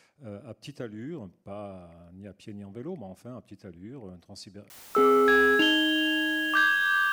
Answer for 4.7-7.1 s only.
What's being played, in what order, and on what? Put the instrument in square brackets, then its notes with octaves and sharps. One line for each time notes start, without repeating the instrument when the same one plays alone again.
[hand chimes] C4 G#4 E6
[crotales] G#6
[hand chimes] D#4 [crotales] F7 G7
[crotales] D6 G6 G#6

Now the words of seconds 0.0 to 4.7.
euh, à petite allure, pas ni à pied ni en vélo, mais enfin à petite allure. Le